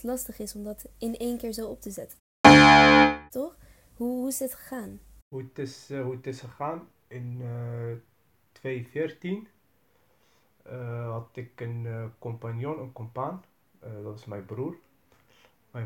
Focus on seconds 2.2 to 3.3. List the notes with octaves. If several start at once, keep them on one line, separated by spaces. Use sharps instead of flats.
D2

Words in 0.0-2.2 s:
lastig is om dat in één keer zo op te zetten,